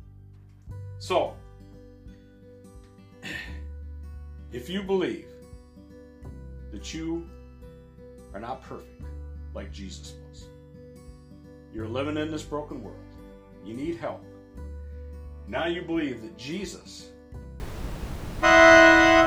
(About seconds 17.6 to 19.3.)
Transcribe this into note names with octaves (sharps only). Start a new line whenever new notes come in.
E4 D#5 E5 F#5 C6 D#6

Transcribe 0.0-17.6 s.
So, if you believe that you are not perfect like Jesus was, you're living in this broken world, you need help. Now you believe that Jesus,